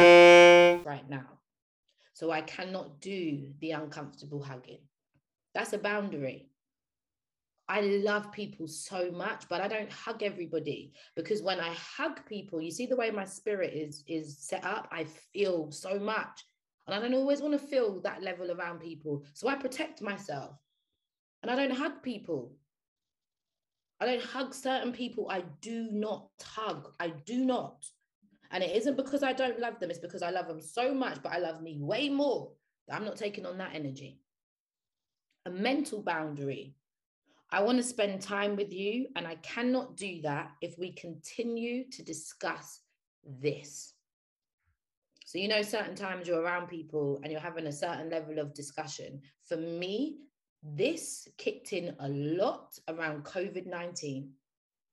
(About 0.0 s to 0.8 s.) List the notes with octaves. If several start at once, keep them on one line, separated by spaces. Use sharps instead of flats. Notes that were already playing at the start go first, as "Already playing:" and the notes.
Already playing: F3